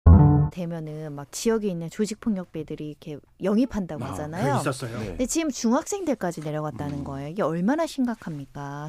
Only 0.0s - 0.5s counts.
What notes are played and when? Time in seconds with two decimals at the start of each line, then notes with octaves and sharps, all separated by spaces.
0.06 E2
0.13 G2
0.19 D3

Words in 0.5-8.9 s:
되면은 막 지역에 있는 조직폭력배들이 이렇게 영입한다고 아, 하잖아요. 그 있었어요. 네. 근데 지금 중학생들까지 내려갔다는 거예요. 이게 얼마나 심각합니까?